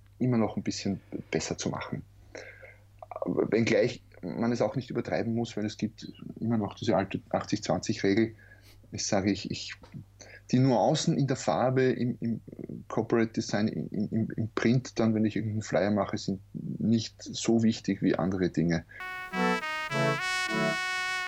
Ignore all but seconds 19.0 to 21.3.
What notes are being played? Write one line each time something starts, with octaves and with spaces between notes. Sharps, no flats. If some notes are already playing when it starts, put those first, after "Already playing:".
Already playing: F#4
F#3 B3 E4 F#4 A4
D#4
C#3 E3 A3 E4
F#4
D#3 F#3 A3 E4 F#4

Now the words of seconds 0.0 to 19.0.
immer noch ein bisschen besser zu machen. Wenngleich man es auch nicht übertreiben muss, weil es gibt immer noch diese alte 80-20-Regel. Ich sage, ich, ich die Nuancen in der Farbe im, im Corporate Design, im, im, im, Print, dann, wenn ich irgendeinen Flyer mache, sind nicht so wichtig wie andere Dinge,